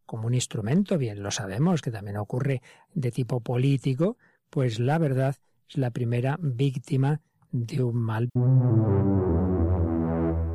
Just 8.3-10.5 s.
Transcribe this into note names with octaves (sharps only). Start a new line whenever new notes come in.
B2
C3
B2
A2
G2
G2
F#2
E2
F#2
E2
F#2
E2